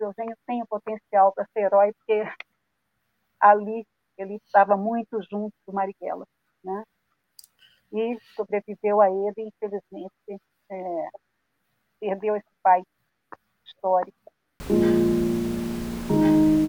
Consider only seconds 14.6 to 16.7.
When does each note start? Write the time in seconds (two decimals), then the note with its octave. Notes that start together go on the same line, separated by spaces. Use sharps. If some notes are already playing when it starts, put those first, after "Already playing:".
14.70 A#2 F3 G#3
16.09 D#3 G#3 D#4